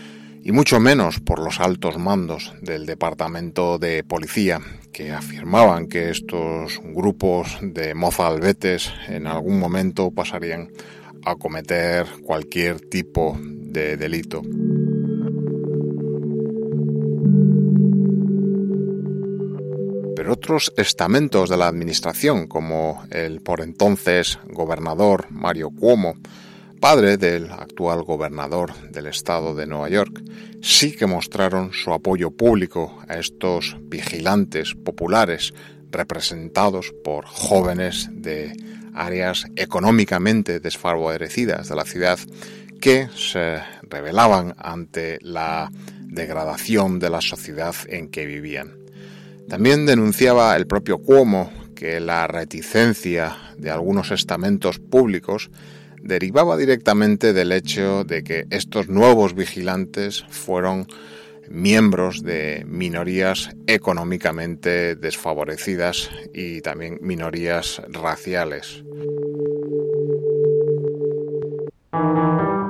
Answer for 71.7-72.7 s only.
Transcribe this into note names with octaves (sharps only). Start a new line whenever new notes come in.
D#3 E3
E3
G3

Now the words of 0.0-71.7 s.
y mucho menos por los altos mandos del departamento de policía, que afirmaban que estos grupos de mozalbetes en algún momento pasarían a cometer cualquier tipo de delito. Otros estamentos de la administración, como el por entonces gobernador Mario Cuomo, padre del actual gobernador del estado de Nueva York, sí que mostraron su apoyo público a estos vigilantes populares representados por jóvenes de áreas económicamente desfavorecidas de la ciudad que se rebelaban ante la degradación de la sociedad en que vivían. También denunciaba el propio Cuomo que la reticencia de algunos estamentos públicos derivaba directamente del hecho de que estos nuevos vigilantes fueron miembros de minorías económicamente desfavorecidas y también minorías raciales.